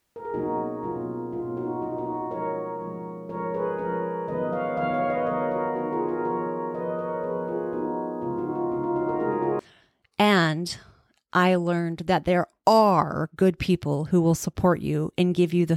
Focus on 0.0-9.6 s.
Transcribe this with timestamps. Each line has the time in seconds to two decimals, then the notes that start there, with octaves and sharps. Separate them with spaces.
0.16 A#4
0.25 G#4
0.34 B2 F#3 A#3 C#4 D#4 F#4
0.83 B2 F#3 A#3 C#4 F4
1.33 B2 F#3 A#3 C#4 F4
1.57 D#4 F#4
1.82 B2 F#3 A#3 C#4 D#4 F#4
1.98 D#4 F#4
2.14 D#4
2.31 F3 G#3 C#4 A#4 C#5
2.81 F3 G#3 C#4
3.29 F3 G#3 C#4 A#4 C#5
3.54 G#4 B4
3.79 F3 G#3 C#4 A#4 C#5
4.28 D#3 F#3 B3 B4 D#5
4.53 C#5 F5
4.77 D#3 F#3 B3 C#5 F5
4.94 C#5 F5
5.10 B4 D#5
5.27 D#3 F#3 B3 A#4 C#5
5.51 F#4 A#4
5.75 D#3 F#3 B3 D#4 F#4
5.92 F4 G#4
6.09 F#4 A#4
6.25 F3 B3 A#4 C#5
6.74 F3 B3 B4 D#5
6.99 A#4 C#5
7.23 F3 B3 G#4 B4
7.48 F4 G#4
7.73 F3 B3 D#4 F#4
8.22 C#3 G#3 C#4 F4
8.38 D#4 F#4
8.55 F4
8.72 C#3 G#3 C#4 D#4
8.84 F4
8.96 D#4 F#4
9.09 A#4
9.20 C#3 G#3 C#4 G#4
9.31 F#4
9.42 F4 G#4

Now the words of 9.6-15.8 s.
And I learned that there are good people who will support you and give you the